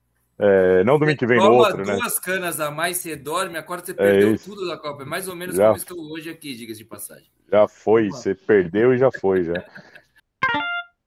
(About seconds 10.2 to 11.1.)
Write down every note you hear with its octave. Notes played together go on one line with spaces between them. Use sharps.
C5
A#4
D4
F5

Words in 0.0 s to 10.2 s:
É, não domingo que vem no outro, né? duas canas a mais, você dorme, acorda, você É perdeu isso. tudo da Copa. É mais ou menos Já. como estou hoje aqui, diga-se de passagem. Já foi, você perdeu e já foi, já.